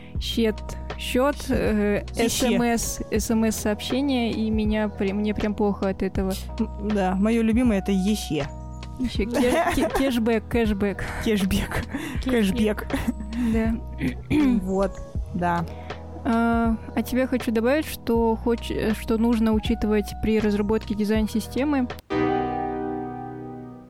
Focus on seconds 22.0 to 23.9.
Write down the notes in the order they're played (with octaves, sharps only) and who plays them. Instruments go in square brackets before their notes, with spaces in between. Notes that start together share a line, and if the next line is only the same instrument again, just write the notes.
[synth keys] B1 D#3 B3 D#4 G4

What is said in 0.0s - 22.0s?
щет счет, э, смс, смс-сообщение, и меня, мне прям плохо от этого. Да, мое любимое это еще. Еще кэшбэк, кэшбэк. Кэшбэк, кэшбэк. Да. Вот, да. А, а тебе хочу добавить, что, хоч, что нужно учитывать при разработке дизайн-системы.